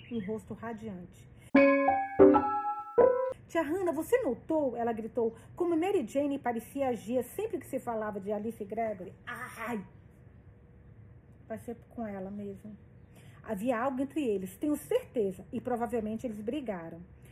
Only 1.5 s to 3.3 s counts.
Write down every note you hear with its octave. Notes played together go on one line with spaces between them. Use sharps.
C#4 C#5 C6 G#6 C#7 D#7
G5
C4 D4 G4
G#5 E6
B4 C5